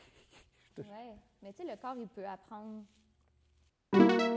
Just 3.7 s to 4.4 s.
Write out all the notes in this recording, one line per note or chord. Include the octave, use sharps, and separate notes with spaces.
G3 F#4
A#3 E4
F#4
E5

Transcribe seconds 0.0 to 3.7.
Oui, mais tu sais, le corps, il peut apprendre.